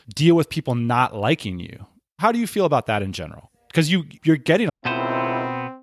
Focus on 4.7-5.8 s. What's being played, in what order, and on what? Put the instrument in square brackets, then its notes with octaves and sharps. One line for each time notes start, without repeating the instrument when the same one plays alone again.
[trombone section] C#2 D#3 E4 [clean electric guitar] B2 B3 C5 [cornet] C4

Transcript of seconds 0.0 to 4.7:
deal with people not liking you. How do you feel about that in general? Because you you're getting